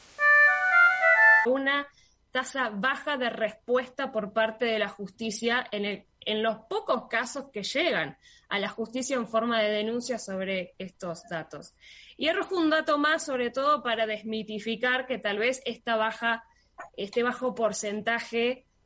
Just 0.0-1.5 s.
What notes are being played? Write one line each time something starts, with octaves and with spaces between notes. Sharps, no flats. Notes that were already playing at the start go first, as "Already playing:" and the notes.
D5
F#5
F5
F#5
E5
A5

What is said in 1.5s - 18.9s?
una tasa baja de respuesta por parte de la justicia en, en los pocos casos que llegan a la justicia en forma de denuncia sobre estos datos. Y arrojo un dato más, sobre todo para desmitificar que tal vez esta baja, este bajo porcentaje